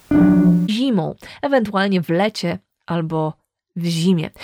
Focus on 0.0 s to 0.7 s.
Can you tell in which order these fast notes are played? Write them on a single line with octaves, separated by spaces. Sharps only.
D4 F#3 F3